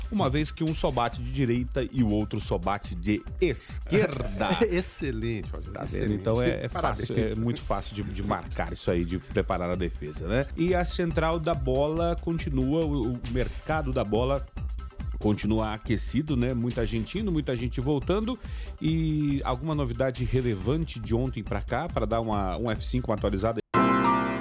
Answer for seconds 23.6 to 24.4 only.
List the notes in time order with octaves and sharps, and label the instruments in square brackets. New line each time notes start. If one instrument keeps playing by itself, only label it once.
[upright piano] C2 A#2 G3 C4 C6 E6
C6 E6
A#5 D6